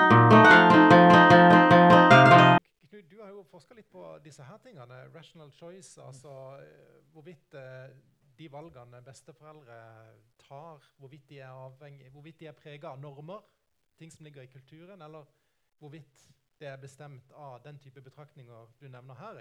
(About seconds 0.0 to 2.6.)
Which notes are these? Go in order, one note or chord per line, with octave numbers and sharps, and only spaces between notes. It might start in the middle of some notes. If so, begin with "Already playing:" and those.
Already playing: F#3 D#4
A#2
A3 D#4
F#5
F3 F5
C4 D#4
F3
C4 D#4
F3
C4 D#4
F3
C4 D#4
C3 F5
F5
F3 C4 D#4
D#5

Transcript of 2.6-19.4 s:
Knut, du har jo forska litt på disse her tingene. Rational choice, altså eh, hvorvidt eh, de valgene besteforeldre tar, hvorvidt de er, avhengig, hvorvidt de er prega av normer, ting som ligger i kulturen, eller hvorvidt det er bestemt av den type betraktninger du nevner her.